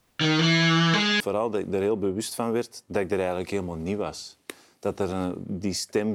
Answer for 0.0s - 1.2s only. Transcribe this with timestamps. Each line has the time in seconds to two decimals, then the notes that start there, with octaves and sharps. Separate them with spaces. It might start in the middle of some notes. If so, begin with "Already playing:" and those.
0.21 D#3
0.39 E3
0.93 G#3